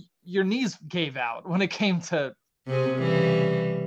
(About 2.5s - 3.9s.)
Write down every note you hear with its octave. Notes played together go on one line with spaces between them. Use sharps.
C3 C4 G#4
C#3 E3 G3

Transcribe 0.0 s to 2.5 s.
your knees gave out when it came to